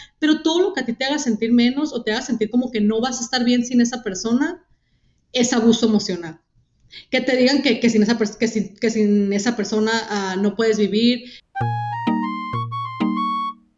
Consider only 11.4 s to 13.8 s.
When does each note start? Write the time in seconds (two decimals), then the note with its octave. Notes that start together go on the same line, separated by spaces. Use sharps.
11.56 G5
11.61 A#2 G#5
11.92 A#5
12.07 G3 A#3 D#4
12.23 C6
12.53 A#2 C#6
12.72 C#6
12.85 C6
13.00 G3 A#3 D#4
13.16 C#6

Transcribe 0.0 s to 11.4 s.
pero todo lo que a ti te haga sentir menos o te haga sentir como que no vas a estar bien sin esa persona, es abuso emocional. Que te digan que, sin, esa, que que sin esa persona ah, no puedes vivir,